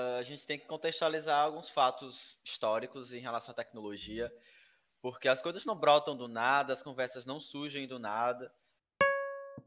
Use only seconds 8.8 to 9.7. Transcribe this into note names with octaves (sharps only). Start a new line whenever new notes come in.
C#5